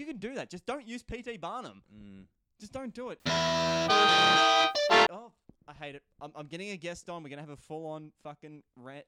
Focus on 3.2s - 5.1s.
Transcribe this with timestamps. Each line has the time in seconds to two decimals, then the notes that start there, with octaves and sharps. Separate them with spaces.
3.26 E2 E4
3.90 G#3 G5 D#6
4.08 F3 G#3
4.36 E4
4.76 D5
4.91 G3 A3 F4 A5 A#5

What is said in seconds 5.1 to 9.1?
Oh, I hate it. I'm, I'm getting a guest on. We're gonna have a full on fucking rant.